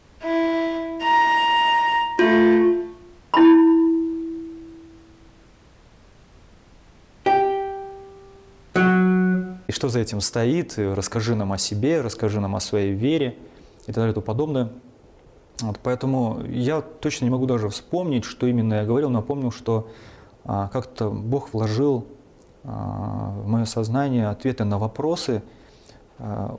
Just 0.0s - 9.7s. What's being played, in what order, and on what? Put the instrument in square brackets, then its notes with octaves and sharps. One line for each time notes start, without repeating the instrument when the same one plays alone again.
[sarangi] E4
A#5
[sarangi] A3 [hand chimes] F4
[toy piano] E4 B5
[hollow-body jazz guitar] G4
F#3